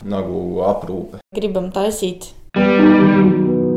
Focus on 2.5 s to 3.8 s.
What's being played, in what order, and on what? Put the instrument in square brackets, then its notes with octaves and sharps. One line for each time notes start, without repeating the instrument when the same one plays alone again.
[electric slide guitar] G3 [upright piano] B3
[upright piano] D#4
D#3
F#3
B3